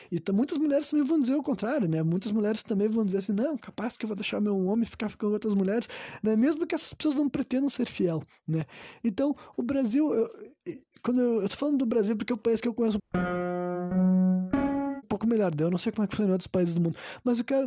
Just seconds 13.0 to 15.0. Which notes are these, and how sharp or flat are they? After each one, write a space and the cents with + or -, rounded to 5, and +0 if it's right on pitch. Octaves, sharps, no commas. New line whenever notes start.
F3 +30
F#3 +0
C#4 +10